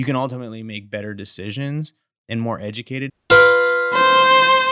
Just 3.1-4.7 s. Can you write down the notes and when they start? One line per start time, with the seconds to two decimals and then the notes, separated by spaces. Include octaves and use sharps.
3.30 F4 B4
3.94 C5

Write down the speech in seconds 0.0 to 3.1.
can ultimately make better decisions and more educated